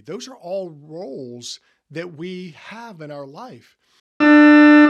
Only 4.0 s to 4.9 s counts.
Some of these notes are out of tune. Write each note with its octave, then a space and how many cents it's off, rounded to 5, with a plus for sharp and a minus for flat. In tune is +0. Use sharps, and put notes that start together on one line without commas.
D4 +25 E6 +20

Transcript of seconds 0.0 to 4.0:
Those are all roles that we have in our life.